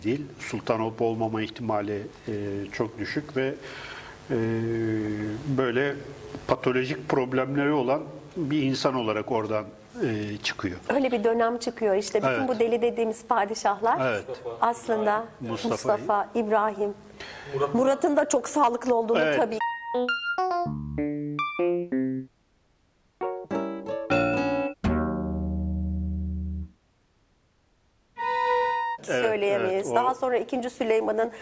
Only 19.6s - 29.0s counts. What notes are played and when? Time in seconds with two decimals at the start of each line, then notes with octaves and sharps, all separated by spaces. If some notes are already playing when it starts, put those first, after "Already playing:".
19.61 A#5
19.94 B3
20.09 F6
20.38 F#4
20.51 F4
20.66 D2
20.98 D3
21.39 D6
21.59 F3
21.92 C3
23.21 F#4 A#4 C#5
23.51 G3 C#4 E4 A#4 E5
23.86 A4 C#5 D5
24.10 A#1 A#2 D3 D4 C#5 F5 E7
24.33 B3 C#4
24.84 D#2 F#3
28.19 B4 A#5